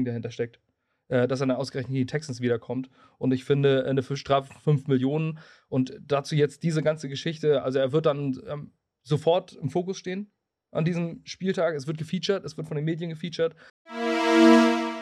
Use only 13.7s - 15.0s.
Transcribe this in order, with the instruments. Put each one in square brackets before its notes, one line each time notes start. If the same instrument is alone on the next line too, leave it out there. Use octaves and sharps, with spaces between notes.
[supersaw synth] A#3 E4